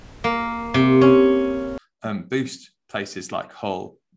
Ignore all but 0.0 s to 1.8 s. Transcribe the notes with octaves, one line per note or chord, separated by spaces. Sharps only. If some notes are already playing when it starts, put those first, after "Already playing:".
A#3
C3
C#4